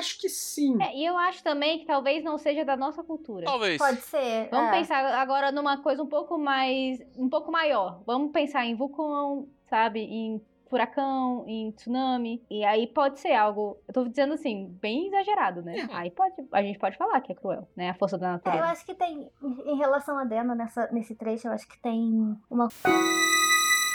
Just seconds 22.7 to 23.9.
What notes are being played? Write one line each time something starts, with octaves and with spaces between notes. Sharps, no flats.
E4 F#4 F#5 D#6 B6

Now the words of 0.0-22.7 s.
Acho que sim. É, e eu acho também que talvez não seja da nossa cultura. Talvez. Pode ser. Vamos é. pensar agora numa coisa um pouco mais. um pouco maior. Vamos pensar em vulcão, sabe? Em furacão, em tsunami. E aí pode ser algo, eu tô dizendo assim, bem exagerado, né? É. Aí pode, a gente pode falar que é cruel, né? A força da É, eu natureza. acho que tem, em relação a Dena, nessa, nesse trecho, eu acho que tem uma